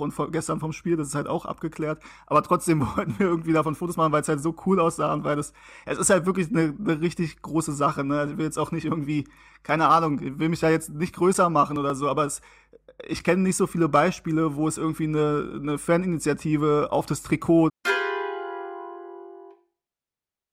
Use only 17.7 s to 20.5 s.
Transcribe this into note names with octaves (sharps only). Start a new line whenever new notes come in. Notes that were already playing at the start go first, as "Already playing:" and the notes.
F4 G4 G#4 B4